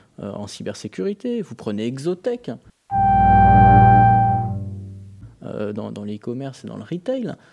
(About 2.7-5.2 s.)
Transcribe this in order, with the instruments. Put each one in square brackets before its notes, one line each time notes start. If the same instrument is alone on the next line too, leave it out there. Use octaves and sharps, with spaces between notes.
[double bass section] A#1 G2 [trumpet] G5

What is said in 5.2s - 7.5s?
dans, dans l'e-commerce et dans le retail.